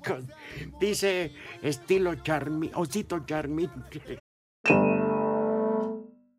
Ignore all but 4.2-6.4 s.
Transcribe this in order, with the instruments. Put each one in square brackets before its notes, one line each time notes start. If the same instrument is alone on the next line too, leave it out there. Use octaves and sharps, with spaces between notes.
[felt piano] G1 D#7 E7 [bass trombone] A3